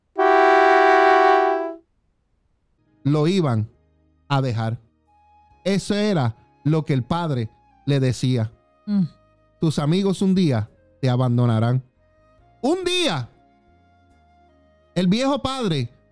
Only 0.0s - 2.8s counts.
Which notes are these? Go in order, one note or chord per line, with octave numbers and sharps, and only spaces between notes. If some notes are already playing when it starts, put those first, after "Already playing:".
E4 F#4 G4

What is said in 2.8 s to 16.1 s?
lo iban a dejar. Eso era lo que el padre le decía. Mm. Tus amigos un día te abandonarán. Un día. El viejo padre,